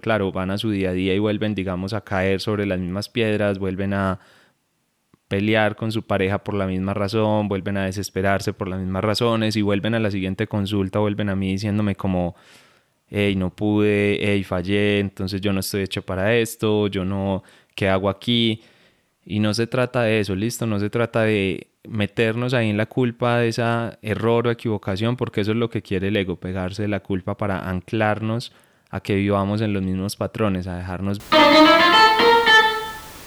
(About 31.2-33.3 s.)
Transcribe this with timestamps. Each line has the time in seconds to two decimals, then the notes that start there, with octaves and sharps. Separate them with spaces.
31.33 D#4
31.39 D4
31.53 D#4
31.66 E4
31.80 F4
31.93 A4
32.20 A#4
32.47 A4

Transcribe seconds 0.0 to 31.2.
claro, van a su día a día y vuelven, digamos, a caer sobre las mismas piedras, vuelven a, pelear con su pareja por la misma razón, vuelven a desesperarse por las mismas razones y vuelven a la siguiente consulta, vuelven a mí diciéndome como, hey, no pude, hey, fallé, entonces yo no estoy hecho para esto, yo no, ¿qué hago aquí? Y no se trata de eso, listo, no se trata de meternos ahí en la culpa de esa error o equivocación, porque eso es lo que quiere el ego, pegarse de la culpa para anclarnos a que vivamos en los mismos patrones, a dejarnos